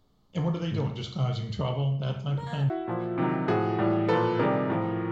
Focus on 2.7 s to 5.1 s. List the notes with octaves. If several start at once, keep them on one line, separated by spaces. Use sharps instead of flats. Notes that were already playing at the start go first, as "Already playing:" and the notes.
Already playing: E4 F#4
A#2 F3
C3 D#3 F#3
A2 F3 F#4 G#4
A2 E3 G3
A#2 F3 A4 B4
C3 D#3 G3 G#4 A#4
A2 F3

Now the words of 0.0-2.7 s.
And what are they doing? Just causing trouble, that type of thing?